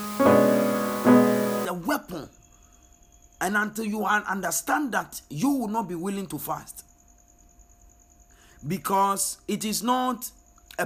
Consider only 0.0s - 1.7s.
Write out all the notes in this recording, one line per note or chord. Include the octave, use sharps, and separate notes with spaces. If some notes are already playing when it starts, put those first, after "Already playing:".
Already playing: G#3
C#4
B2 G#3 B3 D4
B2 G#3 B3